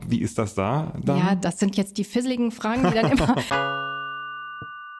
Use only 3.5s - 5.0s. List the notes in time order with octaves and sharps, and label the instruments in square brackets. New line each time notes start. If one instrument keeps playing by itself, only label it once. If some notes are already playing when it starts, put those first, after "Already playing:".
[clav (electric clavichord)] C#3 G#4 B4 [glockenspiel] D6 F#6 F7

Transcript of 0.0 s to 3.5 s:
Wie ist das da? Dann? Ja, das sind jetzt die fisseligen Fragen, die dann immer